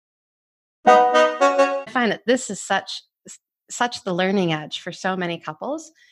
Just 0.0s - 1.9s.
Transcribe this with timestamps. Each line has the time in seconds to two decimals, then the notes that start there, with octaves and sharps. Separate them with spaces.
0.87 B3 D#4 B4 F#5 B5
1.14 B3 D#4
1.41 C#4 F#4
1.58 C#4 F#4